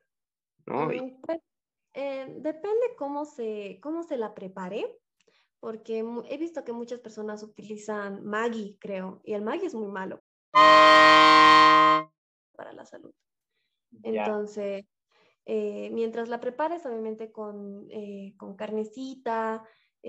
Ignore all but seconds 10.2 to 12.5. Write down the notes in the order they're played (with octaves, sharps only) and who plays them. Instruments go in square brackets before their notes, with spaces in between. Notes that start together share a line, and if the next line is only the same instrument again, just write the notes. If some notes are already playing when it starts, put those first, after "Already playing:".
[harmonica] D#3 D#5 C6